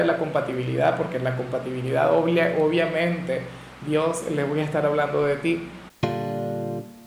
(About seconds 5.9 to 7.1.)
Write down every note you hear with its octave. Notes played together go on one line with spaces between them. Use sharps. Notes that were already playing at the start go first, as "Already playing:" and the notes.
A#2 D3 G3 D4 F4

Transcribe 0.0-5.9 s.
de la compatibilidad, porque la compatibilidad obviamente Dios le voy a estar hablando de ti,